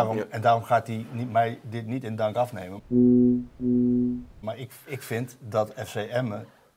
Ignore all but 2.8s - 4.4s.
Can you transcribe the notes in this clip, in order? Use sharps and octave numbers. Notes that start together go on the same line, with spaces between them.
B2
B2